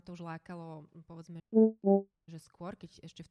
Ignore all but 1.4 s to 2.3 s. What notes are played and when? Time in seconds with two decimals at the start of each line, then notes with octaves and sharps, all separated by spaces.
1.55 A3
1.86 G3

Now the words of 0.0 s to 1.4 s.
to už lákalo, povedzme,